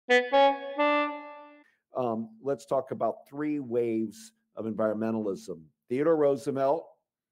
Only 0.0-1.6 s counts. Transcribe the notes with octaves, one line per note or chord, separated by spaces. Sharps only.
B3
C#4
D4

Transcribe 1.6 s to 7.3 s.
um, let's talk about three waves of environmentalism. Theodore Roosevelt,